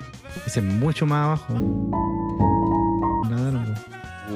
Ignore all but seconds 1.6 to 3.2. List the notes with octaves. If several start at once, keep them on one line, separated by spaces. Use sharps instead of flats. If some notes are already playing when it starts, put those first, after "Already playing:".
Already playing: A1 G2 E3 A3 C#4
A5 B5
A1 G2 E3 A3 C#4 G#5 A#5
B5
G#5 A#5
A#5 C6